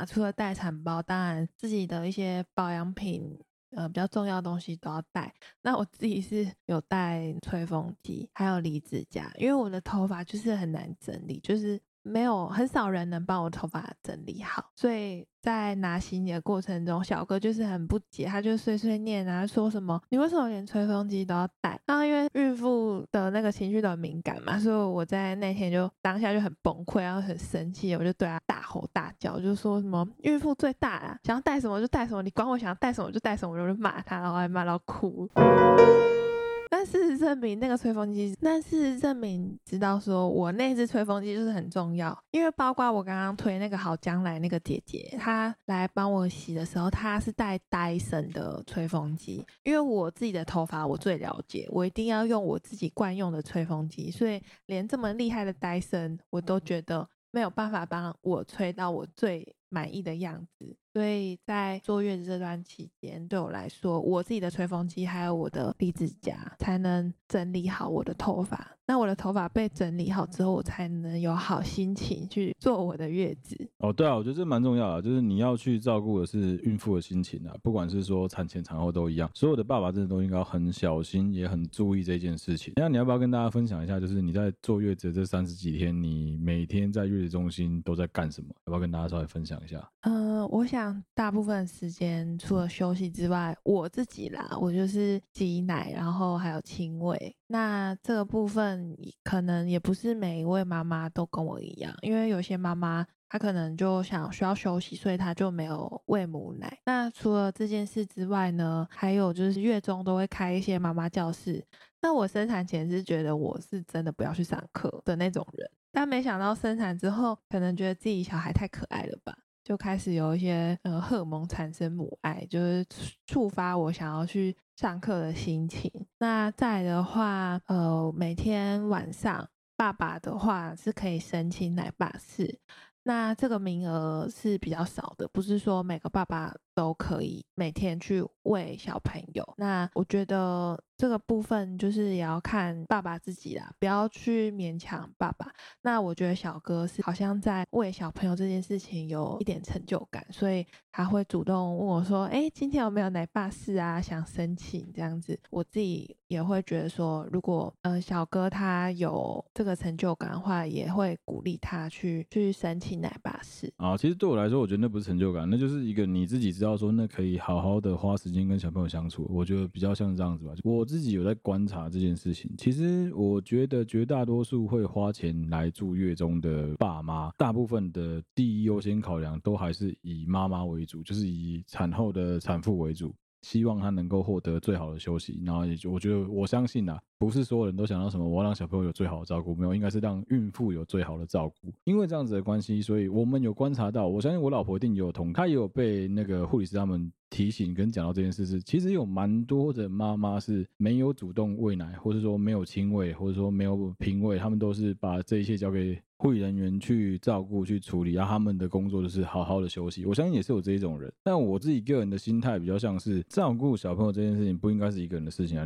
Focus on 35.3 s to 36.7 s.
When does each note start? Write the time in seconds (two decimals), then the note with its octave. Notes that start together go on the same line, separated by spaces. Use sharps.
35.36 F#2 C#3 F#3 A#3 B4
35.58 B4
35.78 A#4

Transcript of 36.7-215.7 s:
但事实证明那个吹风机，但事实证明知道说我那只吹风机就是很重要，因为包括我刚刚推那个好将来那个姐姐，她来帮我洗的。时候他是带戴森的吹风机，因为我自己的头发我最了解，我一定要用我自己惯用的吹风机，所以连这么厉害的戴森我都觉得没有办法帮我吹到我最满意的样子。所以在坐月子这段期间，对我来说，我自己的吹风机还有我的离子夹，才能整理好我的头发。那我的头发被整理好之后，我才能有好心情去做我的月子。哦，对啊，我觉得这蛮重要的，就是你要去照顾的是孕妇的心情啊，不管是说产前产后都一样。所有的爸爸真的都应该很小心，也很注意这件事情。那你要不要跟大家分享一下，就是你在坐月子这三十几天，你每天在月子中心都在干什么？要不要跟大家稍微分享一下？嗯、呃，我想。大部分时间除了休息之外，我自己啦，我就是挤奶，然后还有亲喂。那这个部分可能也不是每一位妈妈都跟我一样，因为有些妈妈她可能就想需要休息，所以她就没有喂母奶。那除了这件事之外呢，还有就是月中都会开一些妈妈教室。那我生产前是觉得我是真的不要去上课的那种人，但没想到生产之后，可能觉得自己小孩太可爱了吧。就开始有一些呃荷尔蒙产生母爱，就是触发我想要去上课的心情。那再的话，呃，每天晚上爸爸的话是可以申请奶爸室，那这个名额是比较少的，不是说每个爸爸都可以每天去喂小朋友。那我觉得。这个部分就是也要看爸爸自己啦，不要去勉强爸爸。那我觉得小哥是好像在喂小朋友这件事情有一点成就感，所以他会主动问我说：“哎，今天有没有奶爸室啊？想申请这样子。”我自己也会觉得说，如果呃小哥他有这个成就感的话，也会鼓励他去去申请奶爸室。啊，其实对我来说，我觉得那不是成就感，那就是一个你自己知说，那可以好好的花时间跟小朋友相处。我觉得比较像这样子吧，我自己有在观察这件事情，其实我觉得绝大多数会花钱来住月中的爸妈，大部分的第一优先考量都还是以妈妈为主，就是以产后的产妇为主。希望他能够获得最好的休息，然后也就我觉得我相信呐，不是所有人都想到什么我要让小朋友有最好的照顾，没有，应该是让孕妇有最好的照顾。因为这样子的关系，所以我们有观察到，我相信我老婆一定有同，她也有被那个护理师他们提醒跟讲到这件事，是其实有蛮多的妈妈是没有主动喂奶，或者说没有亲喂，或者说没有平喂，他们都是把这一切交给。护理人员去照顾、去处理，然后他们的工作就是好好的休息。我相信也是有这一种人，但我自己个人的心态比较像是照顾小朋友这件事情不应该是一个人的事情啊！